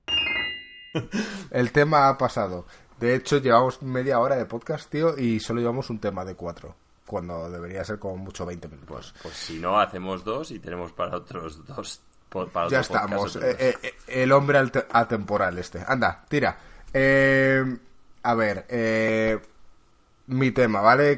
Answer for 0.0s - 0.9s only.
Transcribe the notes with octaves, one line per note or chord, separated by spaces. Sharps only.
F7
D#7
C7
B6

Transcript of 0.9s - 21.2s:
El tema ha pasado. De hecho, llevamos media hora de podcast, tío, y solo llevamos un tema de cuatro. Cuando debería ser como mucho 20 minutos. pues si no, hacemos dos y tenemos para otros dos. Para ya podcast, estamos. otros Eh, eh, el hombre atemporal este. Anda, tira. Eh, a ver, eh, mi tema, ¿vale?